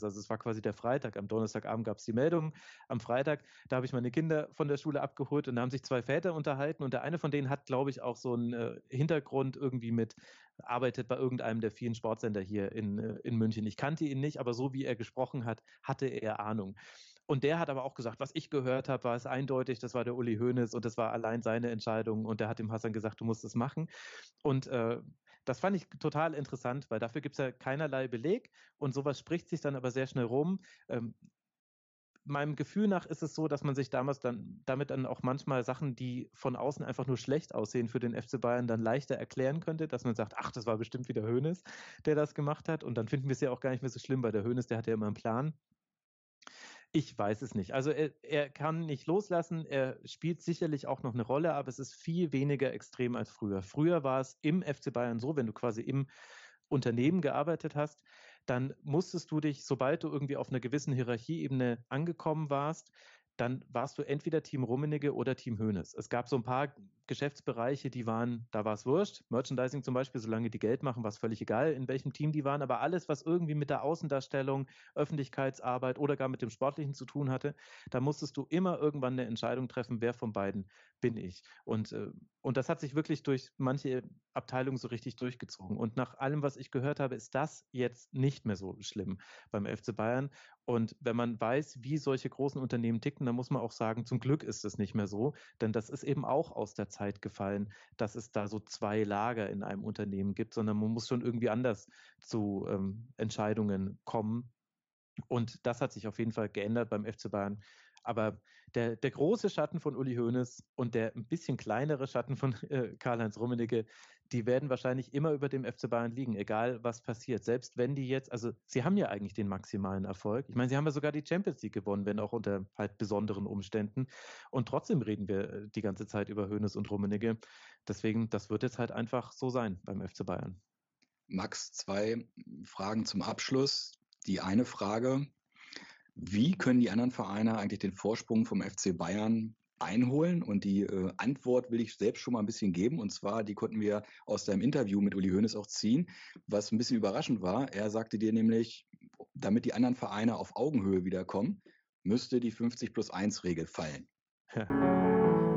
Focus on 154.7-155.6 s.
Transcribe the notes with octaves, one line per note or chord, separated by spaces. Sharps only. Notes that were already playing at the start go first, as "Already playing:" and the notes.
Already playing: D2 A2 C#3
F#3
A3
E3